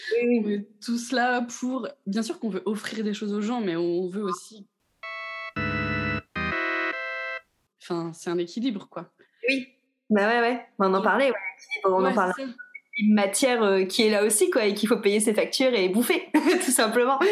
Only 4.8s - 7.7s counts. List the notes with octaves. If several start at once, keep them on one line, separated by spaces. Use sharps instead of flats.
E5 C#6
D2 G#2 B4 E5 E6
E2 G3 D#5 G5 C6 D#6
E4 F#4 C5 D#5 E5
C5 E5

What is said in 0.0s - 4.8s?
On est tous là pour. Bien sûr qu'on veut offrir des choses aux gens, mais on veut aussi.